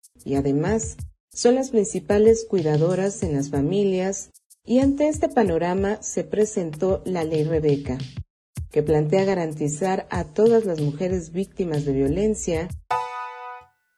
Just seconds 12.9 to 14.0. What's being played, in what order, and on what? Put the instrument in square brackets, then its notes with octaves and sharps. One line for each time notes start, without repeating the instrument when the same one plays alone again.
[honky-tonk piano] B4 F#5 A5 D#6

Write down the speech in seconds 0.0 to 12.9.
Y además, son las principales cuidadoras en las familias y ante este panorama se presentó la Ley Rebeca. que plantea garantizar a todas las mujeres víctimas de violencia